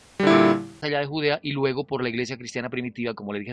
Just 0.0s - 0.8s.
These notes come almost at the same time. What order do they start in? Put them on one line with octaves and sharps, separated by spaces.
G3 D3 E4 A#2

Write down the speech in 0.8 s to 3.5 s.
allá de Judea y luego por la iglesia cristiana primitiva, como le dije